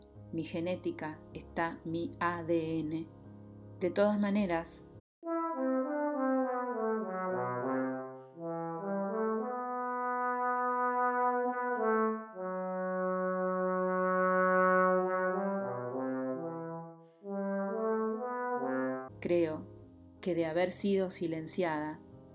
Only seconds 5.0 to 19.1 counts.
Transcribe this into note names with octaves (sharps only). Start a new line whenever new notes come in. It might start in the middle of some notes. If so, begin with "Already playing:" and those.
E4
C4
D4
C4
B3
A3
F#3
B2
C3
E3
G3
A3
B3
B3
A3
F#3
F#3
G3
B2
C3
E3
G3
A3
B3
C3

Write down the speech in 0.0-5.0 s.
mi genética, está mi ADN. De todas maneras,